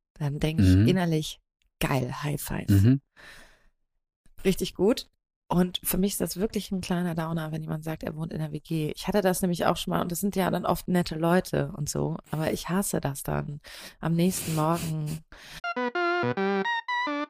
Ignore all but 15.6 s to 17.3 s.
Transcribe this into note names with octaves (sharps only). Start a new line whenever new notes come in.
F5
B3
F4
B2
G3
A#5
B5
D4